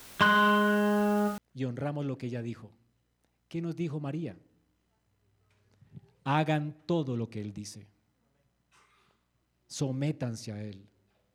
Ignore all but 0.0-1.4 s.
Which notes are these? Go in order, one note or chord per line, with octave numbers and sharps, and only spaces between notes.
G#3 C6 F#6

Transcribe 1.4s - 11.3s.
y honramos lo que ella dijo. ¿Qué nos dijo María? Hagan todo lo que Él dice. Sométanse a Él.